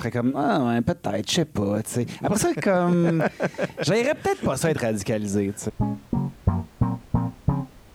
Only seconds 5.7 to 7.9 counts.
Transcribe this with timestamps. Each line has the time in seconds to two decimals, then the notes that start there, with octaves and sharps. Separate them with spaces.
5.79 A#2 G#3 C#4
6.13 C#3 F#3 A#3
6.47 F#2 F3 A#3
6.81 A#2 F#3 C4
7.14 A#2 F3 C4
7.48 C#3 F3 C4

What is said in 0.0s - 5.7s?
Je serais comme, ah, ouais, peut-être, je sais pas, tu sais. Après ça, comme. J'aimerais peut-être pas ça être radicalisé, tu sais.